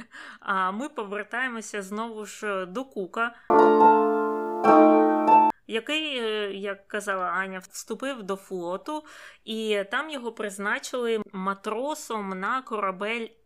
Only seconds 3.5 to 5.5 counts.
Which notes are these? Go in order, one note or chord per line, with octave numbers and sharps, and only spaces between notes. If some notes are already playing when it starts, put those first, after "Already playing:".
Already playing: A3 D4 F4
A#5
A5
A3 D#4 G5
A5